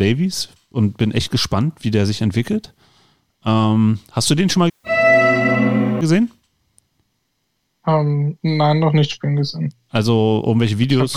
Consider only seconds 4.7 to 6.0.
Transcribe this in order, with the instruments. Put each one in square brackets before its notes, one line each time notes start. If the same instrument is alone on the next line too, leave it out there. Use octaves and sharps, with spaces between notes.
[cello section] B2 A3 C4 E5